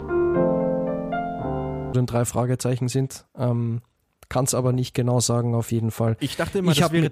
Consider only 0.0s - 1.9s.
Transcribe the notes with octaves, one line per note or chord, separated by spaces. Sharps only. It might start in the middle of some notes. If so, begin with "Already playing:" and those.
Already playing: D2 D3 G3 A#3
F4
F2 D#3 A3 C4 C5
C5
D5
F5
D2 D3 G3 C4